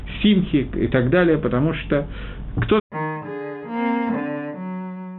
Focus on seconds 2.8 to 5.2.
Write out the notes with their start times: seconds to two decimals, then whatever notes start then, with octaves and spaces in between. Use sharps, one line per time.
2.93 D#3
3.25 D3 G#4
3.68 A#3 C4
4.14 D3
4.58 F#3